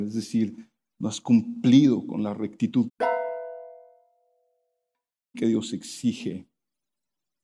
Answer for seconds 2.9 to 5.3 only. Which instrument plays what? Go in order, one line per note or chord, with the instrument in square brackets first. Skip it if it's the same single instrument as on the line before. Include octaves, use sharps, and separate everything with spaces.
[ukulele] B4 E5 F5 A#5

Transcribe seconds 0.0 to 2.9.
es decir, no has cumplido con la rectitud